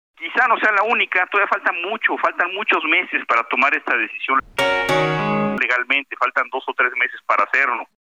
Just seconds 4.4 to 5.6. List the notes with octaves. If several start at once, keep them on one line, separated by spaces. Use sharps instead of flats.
C#4 F#4 A#4
D#3 C#4 F#4
G#3